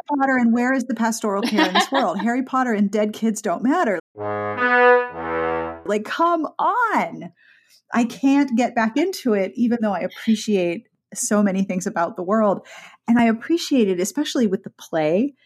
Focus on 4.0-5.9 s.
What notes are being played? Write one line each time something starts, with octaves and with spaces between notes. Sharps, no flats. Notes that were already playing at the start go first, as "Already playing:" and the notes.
G#2
B3
E2